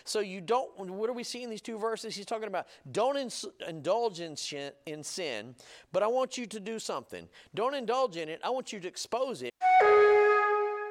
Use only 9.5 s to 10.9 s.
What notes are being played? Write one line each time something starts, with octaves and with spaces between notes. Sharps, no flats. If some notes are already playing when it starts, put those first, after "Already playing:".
F#5
G#4